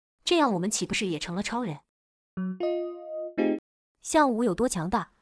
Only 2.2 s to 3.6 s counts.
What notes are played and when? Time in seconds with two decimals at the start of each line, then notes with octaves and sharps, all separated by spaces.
2.37 F#3
2.60 F4 D#5
3.38 A3 C4 D#4 F4 G4 G#4